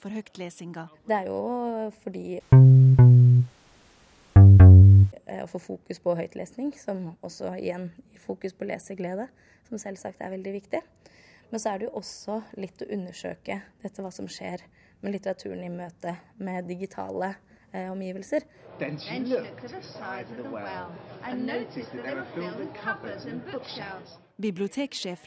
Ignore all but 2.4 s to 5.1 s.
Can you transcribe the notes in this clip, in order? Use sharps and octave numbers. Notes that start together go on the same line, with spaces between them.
C3
B2
G2
F#2
G2